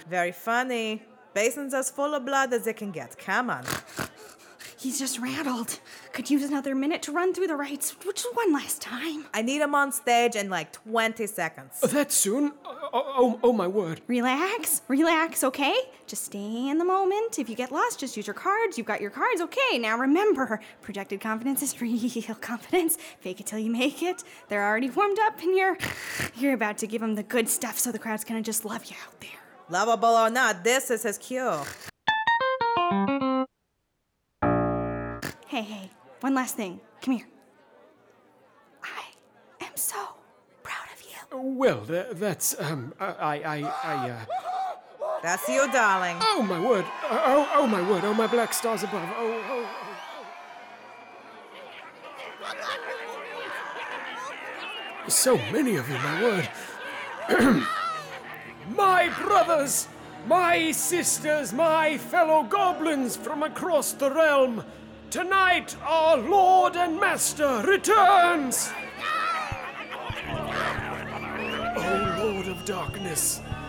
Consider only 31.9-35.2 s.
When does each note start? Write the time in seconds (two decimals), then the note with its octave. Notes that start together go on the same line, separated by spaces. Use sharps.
32.08 A5
32.27 A#5
32.41 C5
32.61 A#4
32.77 F4
32.91 G3
33.08 C#4
33.21 C4
34.42 A#1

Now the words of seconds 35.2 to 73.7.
Hey, hey, one last thing. Come here. I am so proud of you. Well, tha- that's, um, I, I, I, uh. That's you, darling. Oh my word! Oh, oh my word! Oh my black stars above! Oh, oh, oh. So many of you, my word! my brothers, my sisters, my fellow goblins from across the realm! Tonight, our Lord and Master returns! Lord of Darkness,